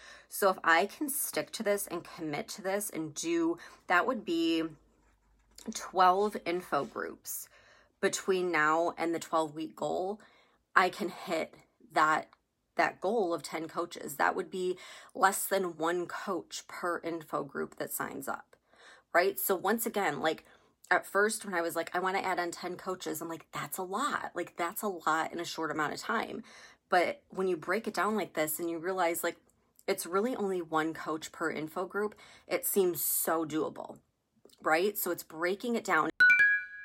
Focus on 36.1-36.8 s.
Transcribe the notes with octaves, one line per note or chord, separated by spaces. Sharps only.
F#6
D7
G#6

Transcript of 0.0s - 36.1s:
So if I can stick to this and commit to this and do that would be 12 info groups between now and the 12 week goal, I can hit that that goal of 10 coaches. That would be less than one coach per info group that signs up right? So once again, like at first when I was like, I want to add on 10 coaches, I'm like, that's a lot. Like that's a lot in a short amount of time. But when you break it down like this and you realize like it's really only one coach per info group, it seems so doable, right? So it's breaking it down.